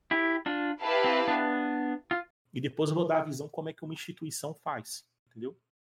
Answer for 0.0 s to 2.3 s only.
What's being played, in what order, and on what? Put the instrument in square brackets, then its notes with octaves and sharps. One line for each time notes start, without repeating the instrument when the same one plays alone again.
[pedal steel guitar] E4 G4
D4 F4
[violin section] E4 G4 B4 F5 A5
[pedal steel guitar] C4
B3 D4
F4